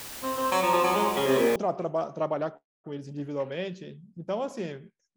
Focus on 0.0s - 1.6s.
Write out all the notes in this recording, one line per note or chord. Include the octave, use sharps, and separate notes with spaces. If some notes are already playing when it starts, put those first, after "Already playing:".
C4
C4
F#3
F3
F3
F#3
G#3
C#3
C3
A#2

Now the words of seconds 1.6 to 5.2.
tra, tra, trabalhar com eles individualmente. Então, assim,